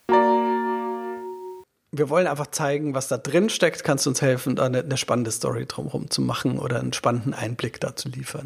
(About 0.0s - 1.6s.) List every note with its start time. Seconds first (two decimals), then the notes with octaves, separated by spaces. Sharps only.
0.09 A#3 F#4 D5 A#5